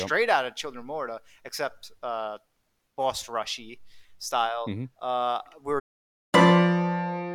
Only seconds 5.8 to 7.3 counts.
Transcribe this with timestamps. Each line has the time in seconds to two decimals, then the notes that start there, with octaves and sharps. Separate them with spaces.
6.34 F3 B4 C5 D5